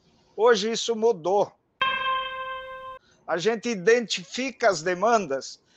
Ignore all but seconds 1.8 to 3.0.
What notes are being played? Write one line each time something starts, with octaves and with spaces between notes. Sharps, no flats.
C5